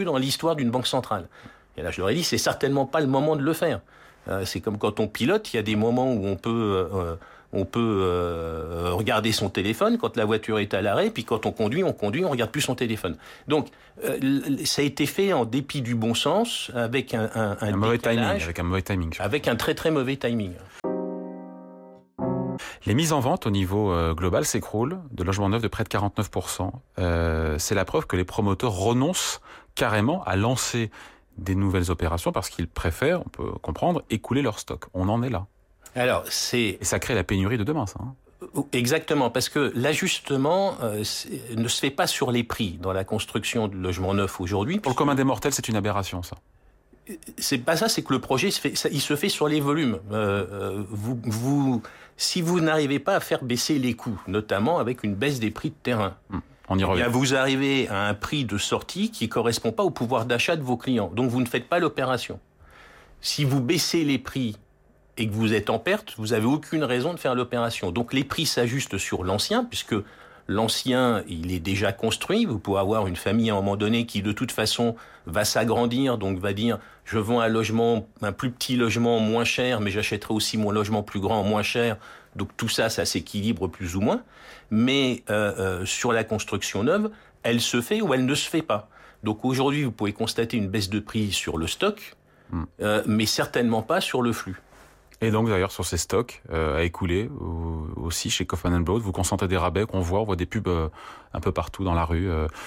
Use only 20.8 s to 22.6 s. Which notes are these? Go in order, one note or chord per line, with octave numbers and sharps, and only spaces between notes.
F#3 C4 D#4 G4
C2 C3 F#3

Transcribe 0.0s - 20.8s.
dans l'histoire d'une banque centrale. Et là je leur ai dit c'est certainement pas le moment de le faire. Euh, c'est comme quand on pilote, il y a des moments où on peut euh, on peut euh, regarder son téléphone quand la voiture est à l'arrêt, puis quand on conduit, on conduit, on regarde plus son téléphone. Donc, euh, ça a été fait en dépit du bon sens, avec un, un, un Un mauvais timing, avec un mauvais timing. avec un très très mauvais timing.